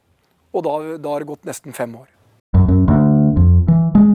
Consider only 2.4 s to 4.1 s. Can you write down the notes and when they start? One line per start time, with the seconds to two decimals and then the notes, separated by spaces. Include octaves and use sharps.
2.54 F#2
2.68 F#2
2.88 D2
3.37 F2
3.68 E3
3.95 G#3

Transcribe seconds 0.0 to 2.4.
Og da, da har det gått nesten fem år.